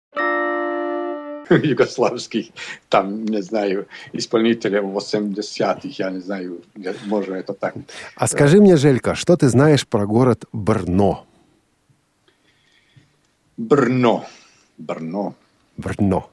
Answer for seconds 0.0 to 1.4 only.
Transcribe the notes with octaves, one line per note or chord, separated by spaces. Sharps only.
D4 F4 D5 E6 A#6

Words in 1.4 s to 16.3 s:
югославских, там, не знаю, исполнителей 80-х, я не знаю, можно это так. А скажи мне, Желька, что ты знаешь про город Брно? Брно. Брно. Брно.